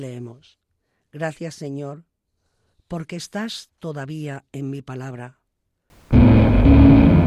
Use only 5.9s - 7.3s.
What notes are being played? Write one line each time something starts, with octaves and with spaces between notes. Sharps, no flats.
D1 C2 A2 B3
G1
C#2 A2 C#4
D#1 G#1 D2 D#3
F2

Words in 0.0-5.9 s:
leemos, Gracias, Señor, porque estás todavía en mi palabra